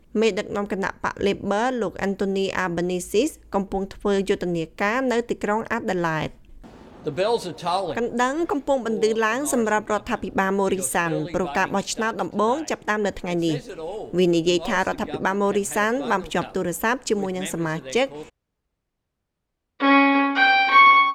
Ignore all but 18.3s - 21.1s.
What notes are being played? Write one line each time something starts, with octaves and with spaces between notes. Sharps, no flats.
C#4
G5
C#6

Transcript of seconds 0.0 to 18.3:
មេដឹកនាំគណៈបក Labor លោក Anthony Albanese កំពុងធ្វើយុទ្ធនាការនៅទីក្រុង Adelaide កណ្ដឹងកំពុងបន្លឺឡើងសម្រាប់រដ្ឋាភិបាលម៉ូរីសាន់ព្រោះការបោះឆ្នោតដំបូងចាប់តាមនៅថ្ងៃនេះវានិយាយថារដ្ឋាភិបាលម៉ូរីសាន់បានភ្ជាប់ទូរស័ព្ទជាមួយនឹងសមាជិក